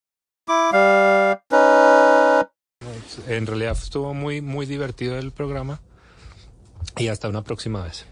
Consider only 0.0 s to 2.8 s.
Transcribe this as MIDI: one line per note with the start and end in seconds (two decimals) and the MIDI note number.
0.48 0.71 64
0.48 0.71 86
0.73 1.32 55
0.73 1.32 77
1.52 2.41 61
1.52 2.41 63
1.52 2.41 71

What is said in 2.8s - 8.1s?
en realidad estuvo muy, muy divertido el programa. Y hasta una próxima vez.